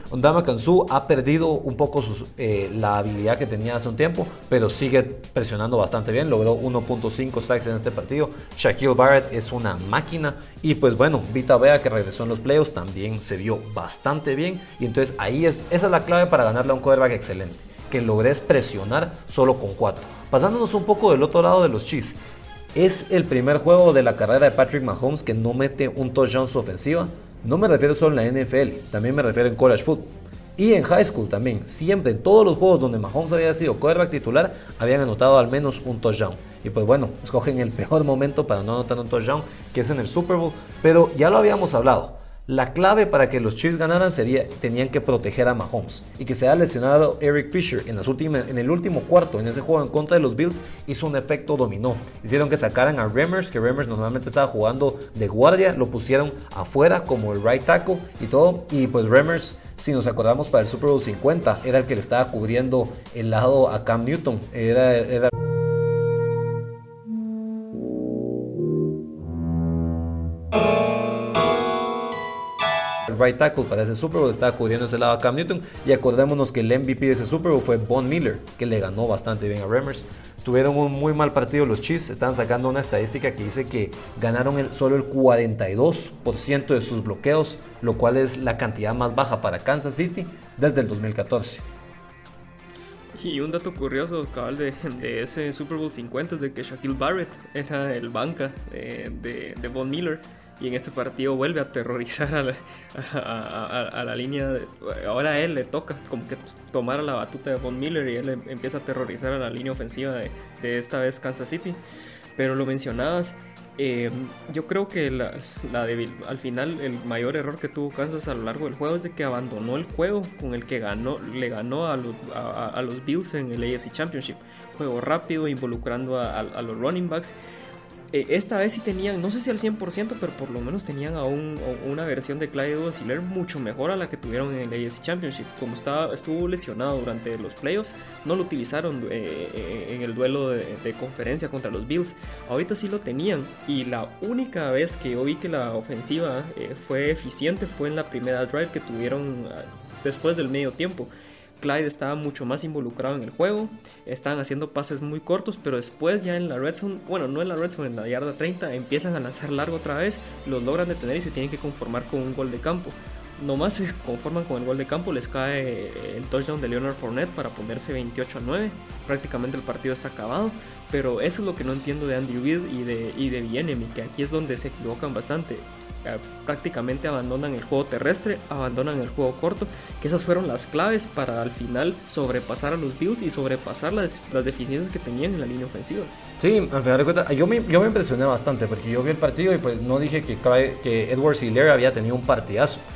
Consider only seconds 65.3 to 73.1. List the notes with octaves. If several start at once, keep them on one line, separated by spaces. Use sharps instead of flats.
A#2 D#3 A#4
A3
B1
D#2 F4
E2
A#2 F3 G#3 A3
A#3 B3 E4 F#4 G#4
B5
E5 F#5 G#5 A5 B5 D6